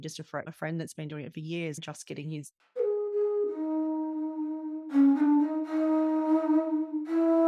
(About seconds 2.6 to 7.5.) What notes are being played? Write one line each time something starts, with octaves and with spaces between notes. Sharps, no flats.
B4
G#4
G#4
D#4
C#4
D#4
D4
D#4
D#4
E4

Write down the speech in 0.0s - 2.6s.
just a, fr- a friend that's been doing it for years, just getting his